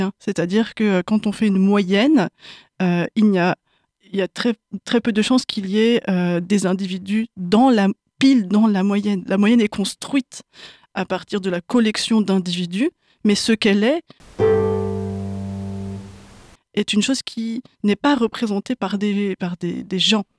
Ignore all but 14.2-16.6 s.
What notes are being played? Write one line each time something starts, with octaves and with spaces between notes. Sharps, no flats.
G2 G4 A4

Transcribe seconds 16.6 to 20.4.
est une chose qui n'est pas représentée par des, par des, gens.